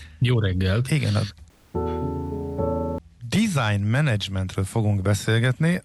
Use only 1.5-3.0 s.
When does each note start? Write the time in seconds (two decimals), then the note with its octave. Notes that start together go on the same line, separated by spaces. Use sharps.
1.74 E2 F#4 A4
2.02 C#3
2.31 G#3
2.58 E2 A4 C#5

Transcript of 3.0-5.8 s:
design managementről fogunk beszélgetni.